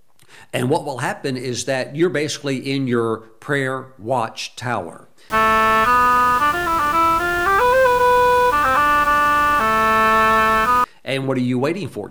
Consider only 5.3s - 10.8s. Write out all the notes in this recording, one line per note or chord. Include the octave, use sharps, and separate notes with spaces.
A3
B3
D4
F4
E4
D4
E4
F4
G4
B4
C5
B4
B4
D4
C4
D4
D4
A3
B3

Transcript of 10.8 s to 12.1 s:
And what are you waiting for?